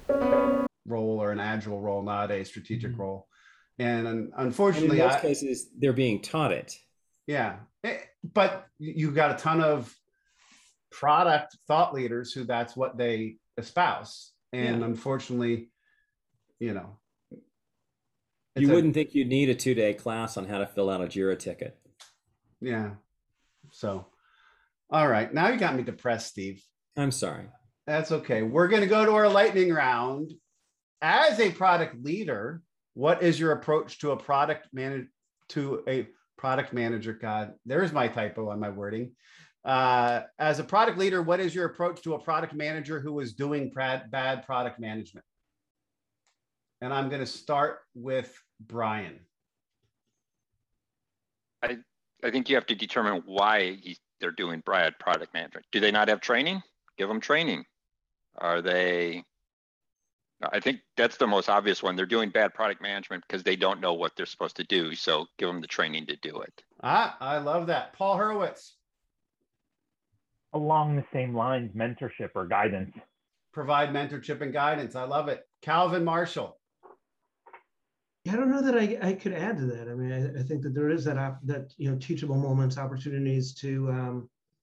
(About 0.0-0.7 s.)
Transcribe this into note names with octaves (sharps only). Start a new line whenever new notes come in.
C#4
B3
C#4
B3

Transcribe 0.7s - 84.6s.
role or an agile role, not a strategic mm-hmm. role. And unfortunately, and in most I, cases, they're being taught it. Yeah, eh, but you've got a ton of product thought leaders who that's what they espouse, and yeah. unfortunately, you know, you wouldn't think you'd need a two-day class on how to fill out a Jira ticket. Yeah. So, all right, now you got me depressed, Steve. I'm sorry. That's okay. We're going to go to our lightning round. As a product leader, what is your approach to a product manager to a product manager god there's my typo on my wording uh, as a product leader what is your approach to a product manager who is doing bad product management and i'm going to start with brian i i think you have to determine why he, they're doing bad product management do they not have training give them training are they I think that's the most obvious one. They're doing bad product management because they don't know what they're supposed to do. So give them the training to do it. Ah, I love that. Paul Hurwitz. Along the same lines, mentorship or guidance. Provide mentorship and guidance. I love it. Calvin Marshall. I don't know that I, I could add to that. I mean, I, I think that there is that op, that you know teachable moments, opportunities to um,